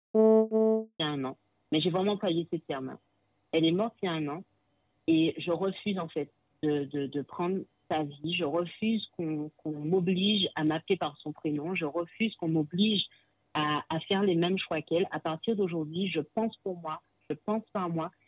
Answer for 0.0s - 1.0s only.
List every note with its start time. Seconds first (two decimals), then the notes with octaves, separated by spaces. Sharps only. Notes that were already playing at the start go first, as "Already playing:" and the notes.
0.15 A3
0.52 A3